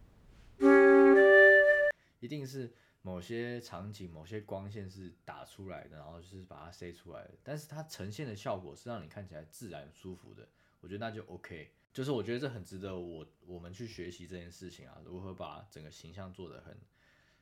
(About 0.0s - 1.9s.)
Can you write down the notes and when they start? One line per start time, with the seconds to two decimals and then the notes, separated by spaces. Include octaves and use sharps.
0.61 C#4 G4
1.15 D5